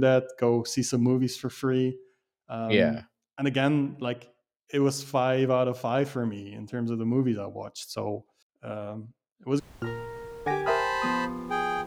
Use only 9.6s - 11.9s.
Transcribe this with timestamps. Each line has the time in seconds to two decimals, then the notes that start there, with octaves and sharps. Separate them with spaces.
9.82 A#2 A#4 A#5 F6
10.46 D3 G4 F#5 G#5 D6 A#6
10.66 A#4 C5 E5 A5 B5 D#6 F6
11.02 F3 B3 D#6
11.51 G#4 G5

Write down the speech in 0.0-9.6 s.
that. Go see some movies for free. Um, Yeah. and again, like it was five out of five for me in terms of the movies I watched. So um, it was